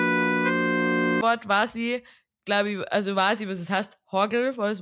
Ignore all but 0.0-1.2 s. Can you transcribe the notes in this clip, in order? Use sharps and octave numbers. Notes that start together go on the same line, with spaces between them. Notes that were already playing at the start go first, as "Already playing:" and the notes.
Already playing: F3 A#3 D4 F#4 B4
C5